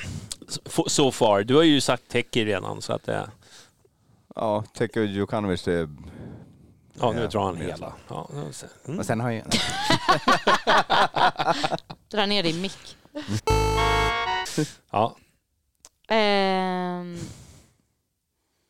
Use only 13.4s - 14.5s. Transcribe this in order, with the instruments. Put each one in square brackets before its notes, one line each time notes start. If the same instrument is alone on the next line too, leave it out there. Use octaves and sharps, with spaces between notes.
[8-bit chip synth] G#1 A4
[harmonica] A#3 A#5 C#6
F#4 A#5 B5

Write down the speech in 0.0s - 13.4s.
So- So far. Du har ju sagt Teki redan, så att... eh, Ja, Teko Djukanovic, det... Ja, nu drar han det hela. Ja, mm. Men sen har jag... Dra ner din mick.